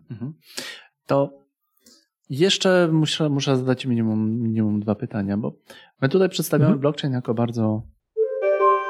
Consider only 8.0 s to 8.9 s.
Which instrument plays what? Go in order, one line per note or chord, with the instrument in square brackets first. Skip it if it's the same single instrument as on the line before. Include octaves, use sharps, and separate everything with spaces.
[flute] A4
C5
[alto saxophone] G4 [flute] D5
[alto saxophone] G4 [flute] C6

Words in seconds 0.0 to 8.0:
Mm -hmm. To jeszcze muszę, muszę zadać minimum, minimum dwa pytania, bo my tutaj przedstawiamy -hmm. blockchain jako bardzo